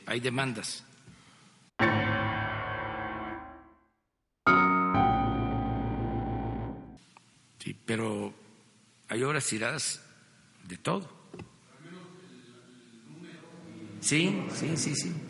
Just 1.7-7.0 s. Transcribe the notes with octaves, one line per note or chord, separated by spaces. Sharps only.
G#1 D2 A2 C#5 A6 C#7
F#2 F#3 D#6 F6 C#7
A#1 A2 C#3 F#5 G5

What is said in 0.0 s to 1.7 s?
hay demandas,